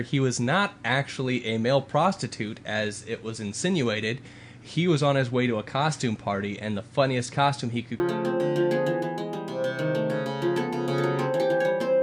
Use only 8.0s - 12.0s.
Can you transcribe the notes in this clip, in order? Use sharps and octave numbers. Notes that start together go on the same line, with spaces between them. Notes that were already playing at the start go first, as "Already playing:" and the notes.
Already playing: C#3 F3
A3
C4
D3
F3
B3 G#4
E3
E3
G#3
G3
C3
C3
D#3
A3
C#3
C#3
F3
B3 A4
C#3
C#3
A4
F#3
C4 A4
E3
G4
E3
G3 C#5
C4 C5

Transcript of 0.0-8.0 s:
He was not actually a male prostitute, as it was insinuated. He was on his way to a costume party, and the funniest costume he could